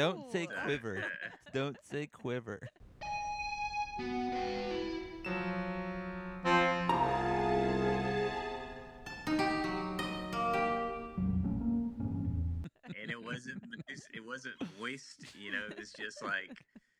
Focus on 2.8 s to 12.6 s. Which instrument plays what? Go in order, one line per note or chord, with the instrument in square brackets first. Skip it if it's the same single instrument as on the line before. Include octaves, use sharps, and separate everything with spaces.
[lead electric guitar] G#5
[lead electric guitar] B3 [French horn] F#4
[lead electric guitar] B4 G5
E4
[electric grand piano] F3 F#3 E7
[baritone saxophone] F3 [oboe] C4
[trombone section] C2 F4 [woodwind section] C3 B3 [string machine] G#4 A5 [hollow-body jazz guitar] A#5
[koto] A5
D#4
G4
F#3
D#5
A#3
G4
[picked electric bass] E1 A#1 F2 F#3
A#1 A3 C#4
A#3
A1 G2 C#4
E2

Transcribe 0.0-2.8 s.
Don't say quiver. Don't say quiver.